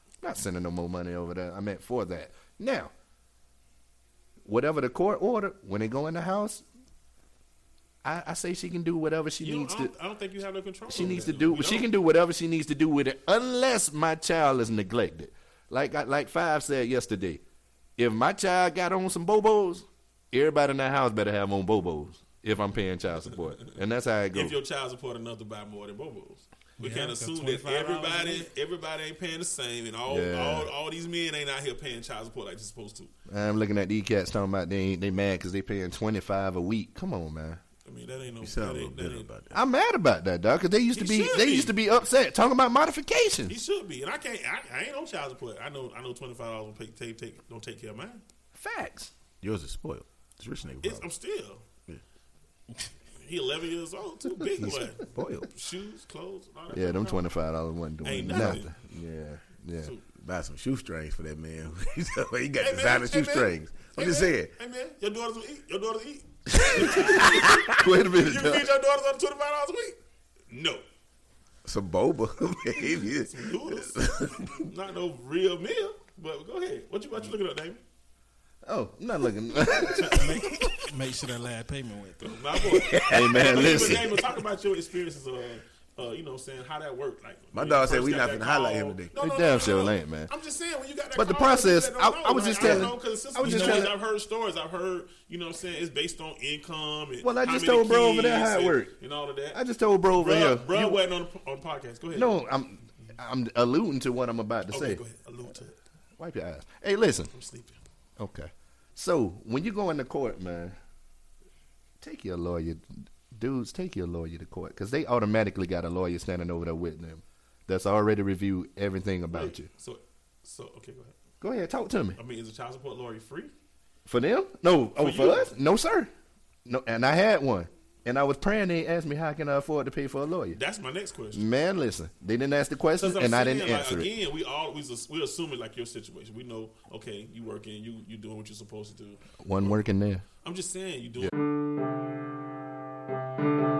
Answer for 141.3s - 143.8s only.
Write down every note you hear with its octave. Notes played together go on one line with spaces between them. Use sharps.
D3
C3
C3
D3
C3